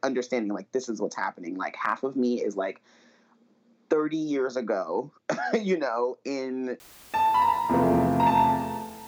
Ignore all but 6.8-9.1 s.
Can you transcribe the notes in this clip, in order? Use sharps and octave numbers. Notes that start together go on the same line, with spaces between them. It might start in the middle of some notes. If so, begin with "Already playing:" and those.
A5
B5
A#5
E2 C3 F3 A3
A#5
A5